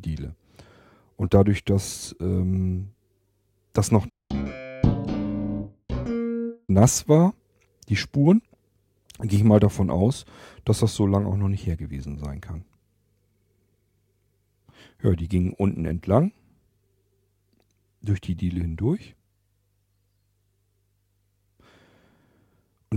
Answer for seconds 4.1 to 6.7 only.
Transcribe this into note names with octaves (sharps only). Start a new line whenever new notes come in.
C#2 A#2
C3
A2 C#3 G3
D#1 G#2 C3 D4
B1 C3 F#3
A#3